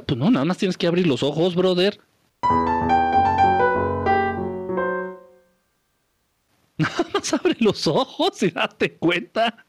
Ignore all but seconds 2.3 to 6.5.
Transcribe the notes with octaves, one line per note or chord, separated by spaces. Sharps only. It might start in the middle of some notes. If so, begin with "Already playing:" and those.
B5
E2
A5
E2
G5
F#1 G5
A5
G5
F#3
B4
F#1
F#1 G4
F#3
F#3
C5